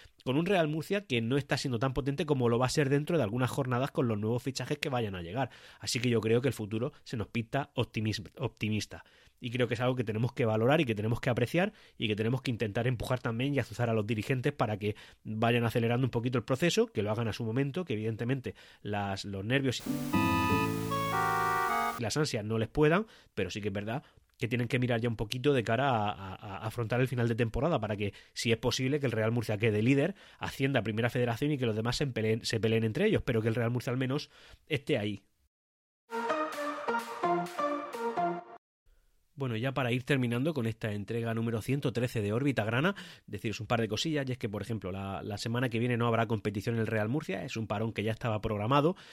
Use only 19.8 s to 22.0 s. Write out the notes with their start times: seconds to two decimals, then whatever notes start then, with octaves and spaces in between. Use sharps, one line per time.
19.86 D3 B3 D4
20.13 F2 G#2 E3 A5 B5 D#6
20.50 A1 A4
20.91 C#5 C#6
21.12 F#4 G4 A#4
21.69 A#3 G#4 F#5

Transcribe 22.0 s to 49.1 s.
y las ansias no les puedan, pero sí que es verdad que tienen que mirar ya un poquito de cara a, afrontar el final de temporada para que, si es posible, que el Real Murcia quede líder, ascienda a Primera Federación y que los demás se peleen, se peleen entre ellos, pero que el Real Murcia al menos esté ahí. Bueno, ya para ir terminando con esta entrega número 113 de Órbita Grana, deciros un par de cosillas, y es que, por ejemplo, la, semana que viene no habrá competición en el Real Murcia, es un parón que ya estaba programado,